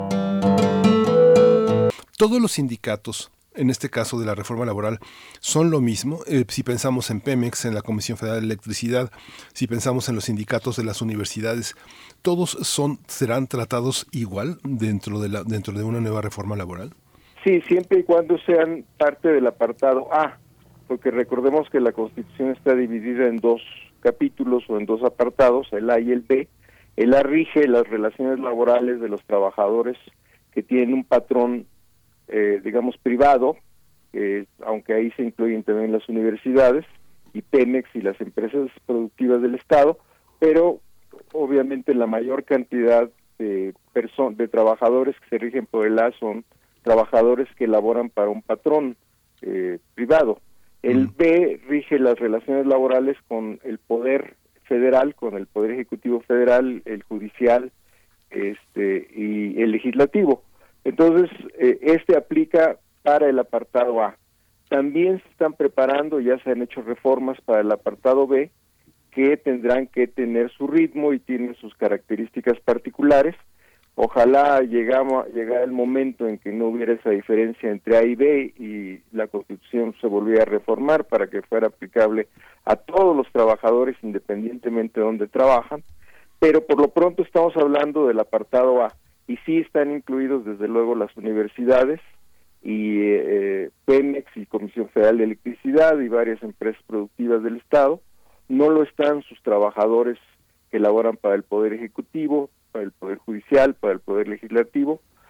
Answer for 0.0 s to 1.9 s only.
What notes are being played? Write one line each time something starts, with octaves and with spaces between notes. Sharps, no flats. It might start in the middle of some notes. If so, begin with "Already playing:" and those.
Already playing: G2 E3
G3
G2 D3
A3
G3
A3
E2 E3
A3
A2 E3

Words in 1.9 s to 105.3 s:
Todos los sindicatos, en este caso de la reforma laboral, son lo mismo. Eh, si pensamos en Pemex, en la Comisión Federal de Electricidad, si pensamos en los sindicatos de las universidades, todos son serán tratados igual dentro de la dentro de una nueva reforma laboral. sí, siempre y cuando sean parte del apartado A, porque recordemos que la Constitución está dividida en dos capítulos o en dos apartados, el A y el B. El A rige las relaciones laborales de los trabajadores que tienen un patrón, eh, digamos, privado, eh, aunque ahí se incluyen también las universidades y Pemex y las empresas productivas del Estado, pero obviamente la mayor cantidad de, de trabajadores que se rigen por el A son trabajadores que laboran para un patrón eh, privado. El B rige las relaciones laborales con el poder federal, con el poder ejecutivo federal, el judicial este, y el legislativo. Entonces, eh, este aplica para el apartado A. También se están preparando, ya se han hecho reformas para el apartado B, que tendrán que tener su ritmo y tienen sus características particulares. Ojalá llegamos, llegara el momento en que no hubiera esa diferencia entre A y B y la Constitución se volviera a reformar para que fuera aplicable a todos los trabajadores independientemente de donde trabajan. Pero por lo pronto estamos hablando del apartado A y sí están incluidos desde luego las universidades y eh, Pemex y Comisión Federal de Electricidad y varias empresas productivas del Estado. No lo están sus trabajadores que laboran para el Poder Ejecutivo, para el Poder Judicial, para el Poder Legislativo